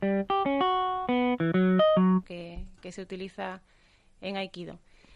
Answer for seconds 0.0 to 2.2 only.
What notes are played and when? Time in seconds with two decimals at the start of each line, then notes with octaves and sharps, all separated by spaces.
0.02 G3
0.30 G4
0.46 C#4
0.61 F#4
1.09 B3
1.40 E3
1.54 F#3
1.79 D#5
1.97 F#3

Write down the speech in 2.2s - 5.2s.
que, que se utiliza en Aikido.